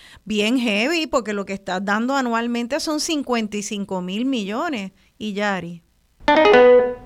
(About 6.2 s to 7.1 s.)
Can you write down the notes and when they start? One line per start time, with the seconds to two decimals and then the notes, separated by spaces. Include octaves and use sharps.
6.28 D4
6.36 D#4
6.45 G#4
6.54 B3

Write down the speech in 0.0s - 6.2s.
bien heavy, porque lo que estás dando anualmente son 55 mil millones. Y Yari.